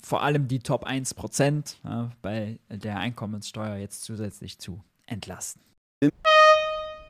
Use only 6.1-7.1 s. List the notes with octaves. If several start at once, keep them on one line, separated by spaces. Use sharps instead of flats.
D#5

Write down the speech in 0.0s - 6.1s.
vor allem die Top 1% ja, bei der Einkommenssteuer jetzt zusätzlich zu entlasten. Will